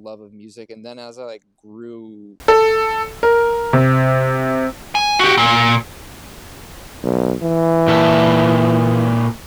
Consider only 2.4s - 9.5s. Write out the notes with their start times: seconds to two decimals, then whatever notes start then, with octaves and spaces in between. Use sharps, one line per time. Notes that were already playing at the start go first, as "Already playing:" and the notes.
2.48 A4
3.23 A#4
3.73 C3
4.95 G#5
5.19 F#4 G4
5.37 A#2
7.04 B1
7.43 E3
7.87 A#2 E4 A4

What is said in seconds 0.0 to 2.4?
love of music and then as i like grew